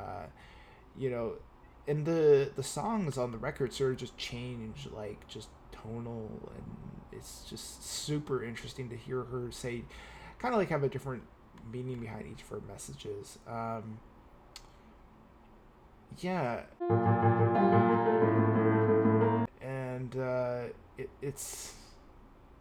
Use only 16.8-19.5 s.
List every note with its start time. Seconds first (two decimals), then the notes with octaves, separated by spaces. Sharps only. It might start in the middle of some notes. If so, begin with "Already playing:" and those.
Already playing: F4
16.90 A#2
17.05 A#2
17.22 A#2
17.39 A#2
17.55 G3 F4
17.72 A#2
17.89 A#3
18.06 A3
18.22 A2
18.38 A2
18.55 A2
18.71 A3
18.88 A2
19.05 A2
19.21 A#3